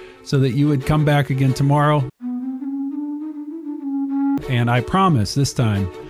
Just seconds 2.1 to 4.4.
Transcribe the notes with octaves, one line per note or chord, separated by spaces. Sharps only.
B3
C4
D4
C#4
D#4
D4
D#4
D4
E4
D4
D4
C#4
C#4